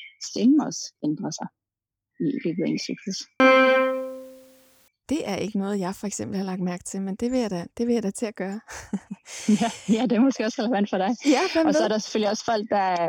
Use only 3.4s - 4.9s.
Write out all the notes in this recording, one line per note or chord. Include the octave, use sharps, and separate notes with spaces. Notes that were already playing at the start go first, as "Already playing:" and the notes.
Already playing: C4